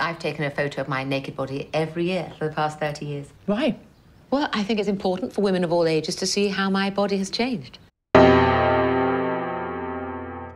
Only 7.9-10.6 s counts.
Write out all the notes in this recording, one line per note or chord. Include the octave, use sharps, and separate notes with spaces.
F2 B2 G4 D#5 E5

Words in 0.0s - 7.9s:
I've taken a photo of my naked body every year for the past 30 years. Why? Well, I think it's important for women of all ages to see how my body has changed